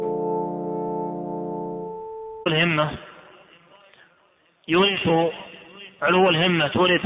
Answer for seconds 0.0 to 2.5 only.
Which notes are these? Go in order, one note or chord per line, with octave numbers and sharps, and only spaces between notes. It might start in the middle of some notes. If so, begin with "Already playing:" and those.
Already playing: D3 F3 G#3 A4
A4
A4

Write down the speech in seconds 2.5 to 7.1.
الهمة. يورث علو الهمة تورث